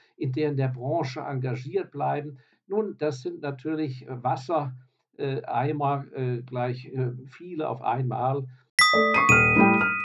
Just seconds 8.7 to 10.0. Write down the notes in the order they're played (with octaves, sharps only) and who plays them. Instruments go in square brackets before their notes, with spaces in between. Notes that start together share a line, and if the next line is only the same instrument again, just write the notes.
[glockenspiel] D#6 B6
[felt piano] A3 D5
C#6 C7 D#7
[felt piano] D#1 F6 [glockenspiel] D#7
[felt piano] A2 G3 G5
F6